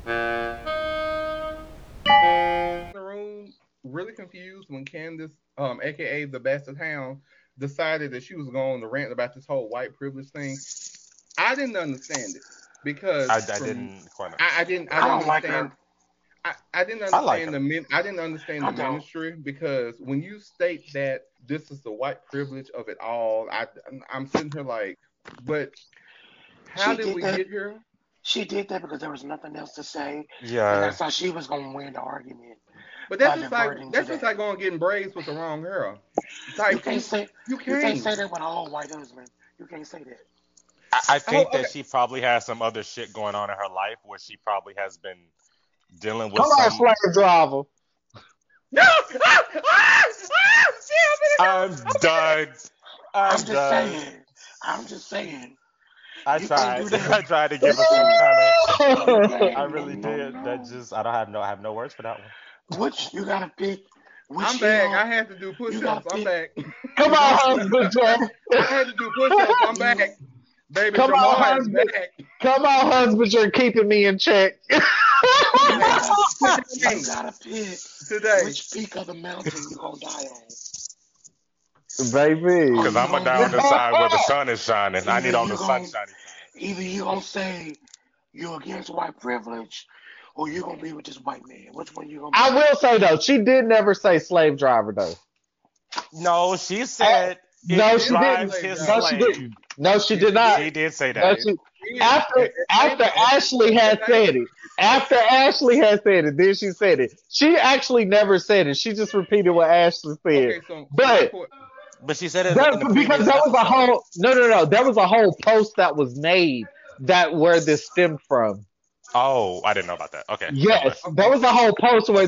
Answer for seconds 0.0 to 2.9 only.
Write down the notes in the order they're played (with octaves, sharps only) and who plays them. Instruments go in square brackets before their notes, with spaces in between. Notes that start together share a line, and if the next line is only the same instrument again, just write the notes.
[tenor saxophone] A#2
D#4
[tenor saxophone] D5 [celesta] G#5 B6 F#7
[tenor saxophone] F3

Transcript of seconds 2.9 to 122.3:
the room really confused when Candace, um, aka the best of town, decided that she was going to rant about this whole white privilege thing? I didn't understand it because I, I from- didn't quite. I, I didn't. I, I didn't don't like understand. her. I, I didn't I like understand the min- I didn't understand I the don't. ministry because when you state that this is the white privilege of it all, I I'm sitting here like, but how She did did we that. get here? She did that because there was nothing else to say. And Yeah. that's how she was going to win the argument. But that's just like that's just that. like going getting braids with the wrong girl. Type You can't say you you can't can't. say that with all white husband. You can't say that. I, I oh, think Oh, okay. that she probably has some other shit going on in her life where she probably has been dealing with Come on, some. slave driver. No! Ah! Ah! Ah! I'm done. I'm, I'm just done. saying. I'm just saying. I You tried. I tried to give her some kind of. I really no, did. no, That just. I don't have no. I have no words for that one. Which you gotta pick. Which I'm back. heel- I had to do push-ups. I'm back. Come on, husband Jack. I had to do push-ups. I'm back. Baby Come on, husband. back. Come on, husband, you're keeping me in check. You gotta, Today. you gotta pick Today. which peak of the mountain you gonna die on. Baby. Because I'm gonna die on the side where the sun is shining. I need on the sunshiny side. Either you gonna say you're against white privilege, or you gonna be with this white man. Which one you gonna? Be? I will say though, she did never say slave driver though. No, she said it No, she didn't. No, she didn't. No, she did not. She did say No, that. she, after after Ashley had said it, after Ashley had said it, then she said it. She actually never said it. She just repeated what Ashley said. Okay, so But- But she said it That- because previous that was a whole no no no that was a whole post that was made that where this stemmed from. Oh, I didn't know about that. Okay. Yes, Okay. that was a whole post where